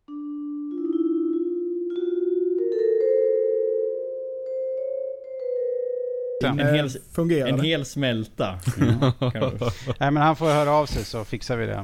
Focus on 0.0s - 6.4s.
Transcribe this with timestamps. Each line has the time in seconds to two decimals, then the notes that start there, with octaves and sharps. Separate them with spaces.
0.08 D4
0.71 F4
0.78 E4
0.85 D#4
0.93 E4
1.33 F4
1.90 F4
1.96 F#4
2.58 A#4
2.72 A4
2.79 A#4
3.01 C5
4.46 C5
4.77 C#5
5.24 C5
5.40 B4
5.56 A#4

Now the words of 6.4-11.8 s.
teorin En hel- eh, fungerar En hel smälta. Kan du- Nej, men han får höra av sig så fixar vi det.